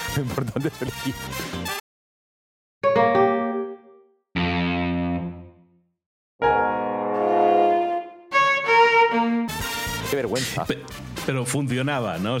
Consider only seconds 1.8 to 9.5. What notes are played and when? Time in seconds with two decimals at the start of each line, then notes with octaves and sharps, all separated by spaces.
2.83 C#5
2.96 A#3
3.15 G4
4.36 F2
6.42 G#2 B2 A#4 G#5
7.20 F4
8.32 C#5
8.66 A#4
9.12 A#3